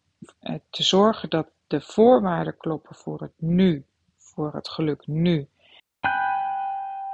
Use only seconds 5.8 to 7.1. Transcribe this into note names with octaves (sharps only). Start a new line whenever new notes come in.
G5 G#5 B5 F#6 G6